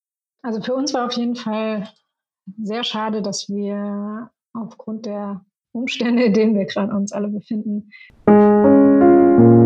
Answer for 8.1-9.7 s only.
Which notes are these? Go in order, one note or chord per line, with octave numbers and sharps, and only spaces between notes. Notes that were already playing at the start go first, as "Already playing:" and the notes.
G#3
C#4
F4
A#2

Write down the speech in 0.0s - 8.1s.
Also für uns war auf jeden Fall sehr schade, dass wir aufgrund der Umstände, in denen wir gerade uns alle befinden,